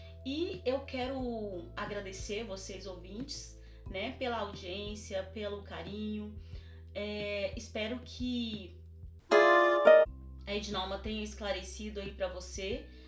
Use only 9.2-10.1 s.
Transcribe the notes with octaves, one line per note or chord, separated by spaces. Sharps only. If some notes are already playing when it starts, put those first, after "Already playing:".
E4 F4 G#4 D5
A#4 D#5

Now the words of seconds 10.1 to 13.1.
a Ednalma tenha esclarecido aí para você